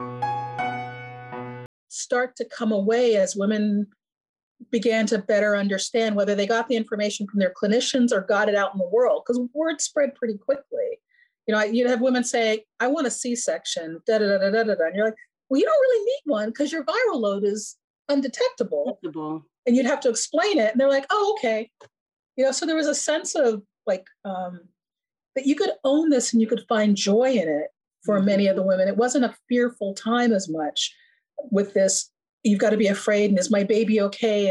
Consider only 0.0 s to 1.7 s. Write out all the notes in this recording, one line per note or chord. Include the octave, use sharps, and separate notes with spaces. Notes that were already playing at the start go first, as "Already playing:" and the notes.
Already playing: B2 C#6
G#5
B2 F#5
B2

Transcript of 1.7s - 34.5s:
start to come away as women began to better understand whether they got the information from their clinicians or got it out in the world, because word spread pretty quickly. You know, you'd have women say, I want a C section, da da da da da da. And you're like, well, you don't really need one because your viral load is undetectable. and you'd have to explain it and they're like oh okay you know so there was a sense of like um, that you could own this and you could find joy in it for mm-hmm. many of the women it wasn't a fearful time as much with this you've got to be afraid and is my baby okay?